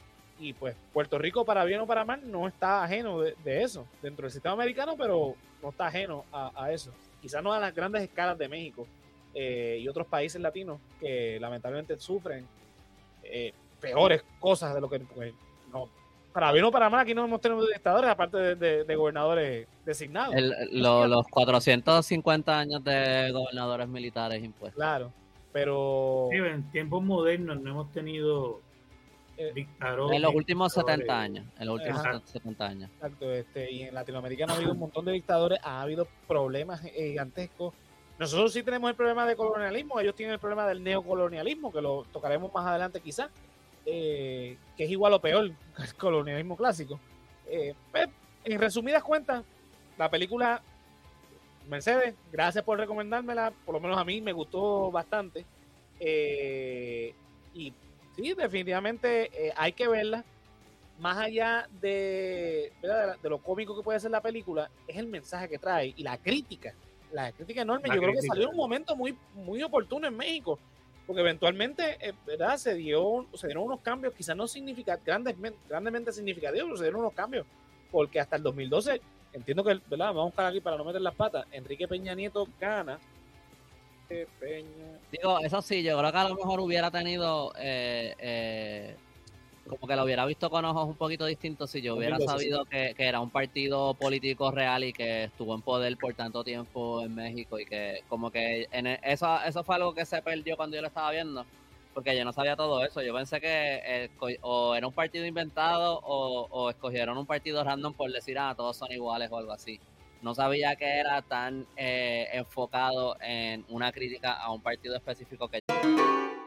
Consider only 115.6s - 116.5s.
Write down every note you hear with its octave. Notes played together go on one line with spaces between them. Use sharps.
A#3 B4 F5
D#4
C#4 F#4 G4 A4 B4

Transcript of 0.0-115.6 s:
Y pues Puerto Rico, para bien o para mal, no está ajeno de, eso dentro del sistema americano, pero no está ajeno a, eso. Quizás no a las grandes escalas de México eh, y otros países latinos que lamentablemente sufren peores cosas de lo que pues, no, para bien o para mal, aquí no hemos tenido dictadores, aparte de, gobernadores designados. los 450 años de gobernadores militares impuestos. Claro, pero... Sí, en tiempos modernos no hemos tenido eh, dictadores. En los últimos 70 años. En los últimos 70 años. Exacto, este, y en Latinoamérica no ha habido un montón de dictadores, ha habido problemas gigantescos. Nosotros sí tenemos el problema de colonialismo, ellos tienen el problema del neocolonialismo, que lo tocaremos más adelante quizás. Eh, que es igual o peor que el colonialismo clásico. Eh, pues, en resumidas cuentas, la película Mercedes, gracias por recomendármela, por lo menos a mí me gustó bastante. Eh, y sí, definitivamente hay que verla. Más allá de, de, lo cómico que puede ser la película, es el mensaje que trae y la crítica. La crítica enorme. Yo creo que salió en un momento muy, muy oportuno en México porque eventualmente, eh, ¿verdad? Se, dio, se dieron unos cambios, quizás no significativos, grandes, grandemente significativos, pero se dieron unos cambios, porque hasta el 2012, entiendo que, ¿verdad? Vamos a buscar aquí para no meter las patas, Enrique Peña Nieto gana. Peña. Digo, eso sí, yo creo que a lo mejor hubiera tenido eh, eh, como que lo hubiera visto con ojos un poquito distintos si yo hubiera sabido que, era un partido político real y que estuvo en poder por tanto tiempo en México y que como que en e, eso, eso fue algo que se perdió cuando yo lo estaba viendo porque yo no sabía todo eso. Yo pensé que o era un partido inventado o, escogieron un partido random por decir, ah, todos son iguales o algo así. No sabía que era tan eh, enfocado en una crítica a un partido específico que